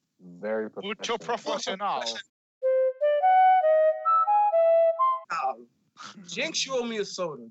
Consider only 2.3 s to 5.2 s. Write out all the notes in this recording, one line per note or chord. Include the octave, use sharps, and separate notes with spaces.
C5
D5
F#5
D#5
E6
G#5
E5
C6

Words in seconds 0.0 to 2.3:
Very Mucho professional. professional.